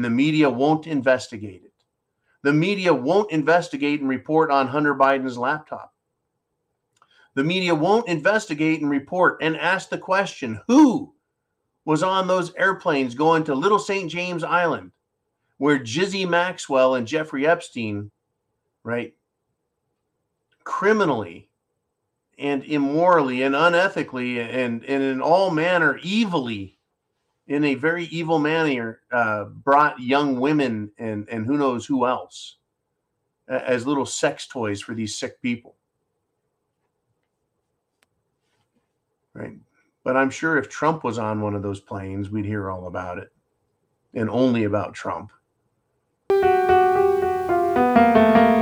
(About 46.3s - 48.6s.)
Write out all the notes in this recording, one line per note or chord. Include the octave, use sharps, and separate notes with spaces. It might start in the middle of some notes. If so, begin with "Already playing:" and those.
Already playing: G4
F#4
F#4
G4
F#4
F4
B3
A#3
A3
A#3